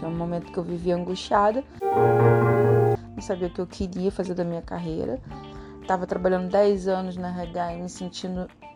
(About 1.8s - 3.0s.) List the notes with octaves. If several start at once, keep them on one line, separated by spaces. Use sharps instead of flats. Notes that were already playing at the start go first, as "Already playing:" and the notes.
Already playing: G4 A#4
A#4
A#2 G#4
A#2 A#4
A#2 A#4
G#4
A#2
G4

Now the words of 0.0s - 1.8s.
É um momento que eu vivia angustiada,